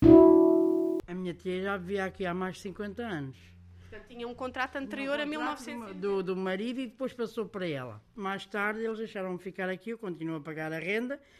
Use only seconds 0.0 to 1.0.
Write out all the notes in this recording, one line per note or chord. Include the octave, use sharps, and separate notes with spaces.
D4 E4 F#4